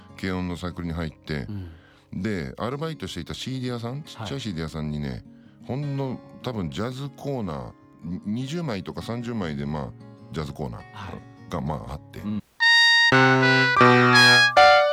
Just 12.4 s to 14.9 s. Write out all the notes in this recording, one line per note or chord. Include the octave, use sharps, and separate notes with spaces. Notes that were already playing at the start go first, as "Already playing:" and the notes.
A#5
C3 F#5
B4
B2 G4 D6
G#5
D5 F5 F#5